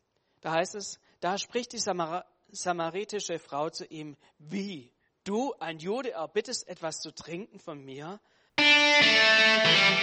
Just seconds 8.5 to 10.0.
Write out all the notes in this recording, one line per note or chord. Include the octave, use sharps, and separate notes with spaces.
D4
A3
E3
G3